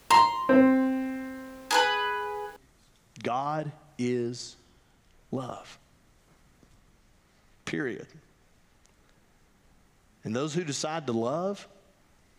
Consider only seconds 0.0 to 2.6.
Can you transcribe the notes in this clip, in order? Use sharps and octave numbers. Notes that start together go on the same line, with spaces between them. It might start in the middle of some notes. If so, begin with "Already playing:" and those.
A#5 C6
C4
G#4 A#4 B4